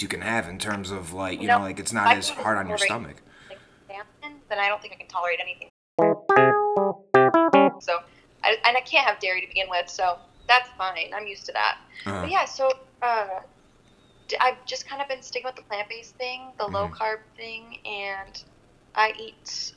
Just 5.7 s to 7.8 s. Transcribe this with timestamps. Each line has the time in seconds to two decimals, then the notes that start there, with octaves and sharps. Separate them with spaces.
5.99 E3 G#3
6.29 G4
6.36 C3 G#4
6.77 G3
7.14 C3 G4
7.34 E4
7.53 G3 C#4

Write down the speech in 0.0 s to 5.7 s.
you can have in terms of like you know like it's not I as hard on your stomach. Like salmon, then I don't think I can tolerate anything.